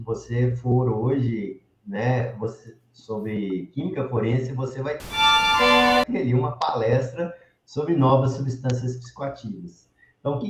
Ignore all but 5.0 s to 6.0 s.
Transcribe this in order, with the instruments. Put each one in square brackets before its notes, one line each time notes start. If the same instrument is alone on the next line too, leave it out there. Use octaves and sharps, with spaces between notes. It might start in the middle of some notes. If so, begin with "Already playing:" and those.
[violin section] A5 D6 F6
[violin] B3 D5 [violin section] C6